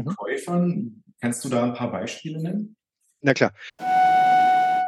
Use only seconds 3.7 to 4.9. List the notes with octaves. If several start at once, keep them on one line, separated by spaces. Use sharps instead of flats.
F#5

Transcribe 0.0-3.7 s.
Käufern. Kannst du da ein paar Beispiele nennen? Na klar.